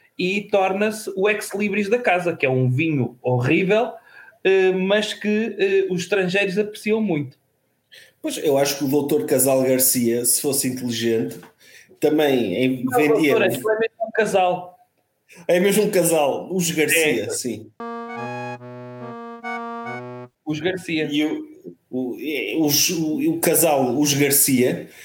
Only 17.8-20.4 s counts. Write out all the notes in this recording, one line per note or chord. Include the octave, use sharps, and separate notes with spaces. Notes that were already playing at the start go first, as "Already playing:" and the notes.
Already playing: A#3
F#5
B2 G#5
B2
A#3
A#3 F#5
B2 F#5